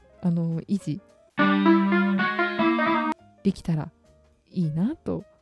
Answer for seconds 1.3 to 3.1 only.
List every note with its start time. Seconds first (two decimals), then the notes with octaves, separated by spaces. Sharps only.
1.39 G3 D4
1.65 E4
1.92 F4
2.19 G#3 F#4
2.39 F4
2.59 A#3 E4
2.78 D#4
2.86 A#3 E4
2.94 D#4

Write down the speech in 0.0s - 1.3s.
あの維持